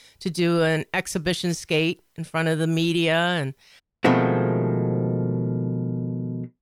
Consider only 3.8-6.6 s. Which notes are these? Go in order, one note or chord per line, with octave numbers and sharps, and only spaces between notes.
B2 D#3 F3 G#3 A3 C4